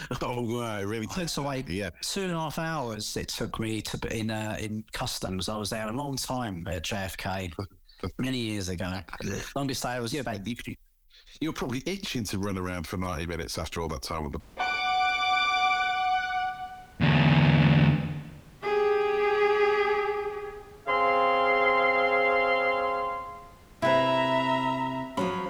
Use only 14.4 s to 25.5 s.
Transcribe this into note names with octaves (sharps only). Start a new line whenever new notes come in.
F#5 D6
E2 D3
G4 G#4
C#3 C4 G#4 F5 C6
C3 C4 E4 B4 E5 A#5
F3 F#3 C#4 B5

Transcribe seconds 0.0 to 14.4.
Oh, wow, really? It's away. Yeah. Two and a half hours it took me to be in uh, in customs. I was there a long time at JFK, many years ago. Longest day I was Yeah, about you, you're probably itching to run around for 90 minutes after all that time on the